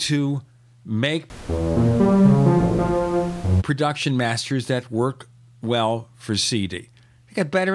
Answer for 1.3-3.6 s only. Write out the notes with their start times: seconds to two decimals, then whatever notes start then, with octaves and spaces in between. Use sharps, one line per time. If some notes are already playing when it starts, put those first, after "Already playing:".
1.49 E2
1.76 A#2
2.00 G3
2.25 C#3
2.46 F3
2.60 A1
2.79 F3
3.44 F#2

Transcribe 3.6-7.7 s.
production masters that work well for CD. It got better